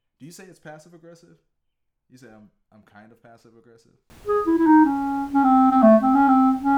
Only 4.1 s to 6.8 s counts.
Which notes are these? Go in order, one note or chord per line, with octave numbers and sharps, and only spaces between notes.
G#4
E4
E4
D#4
C#4
C#4
C4
C4
A3
C4
C#4
C4
C#4